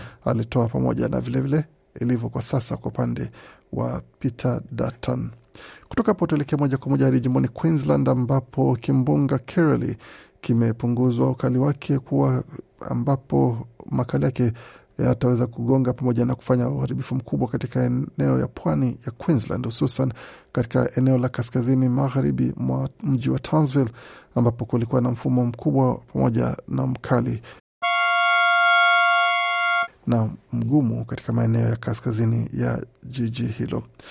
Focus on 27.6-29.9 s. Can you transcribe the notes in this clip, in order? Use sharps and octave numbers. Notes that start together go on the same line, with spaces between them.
F5 C#6 F6